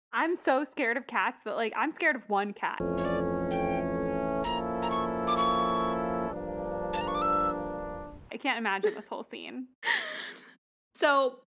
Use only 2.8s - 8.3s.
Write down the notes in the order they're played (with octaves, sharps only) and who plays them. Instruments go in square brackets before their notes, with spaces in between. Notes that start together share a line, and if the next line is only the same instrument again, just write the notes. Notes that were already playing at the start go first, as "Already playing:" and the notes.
Already playing: [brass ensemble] F2 E3 A3 C#4
[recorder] C#5
D5
G5
[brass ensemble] F3 A#3 C#4 E4 A4 [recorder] A#5
[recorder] A#5
C#6
D6
C#6
[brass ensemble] G2 F3 A#3 D4
[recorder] A5
A#5
C#6
D6
E6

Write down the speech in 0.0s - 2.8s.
I'm so scared of cats that like I'm scared of one cat.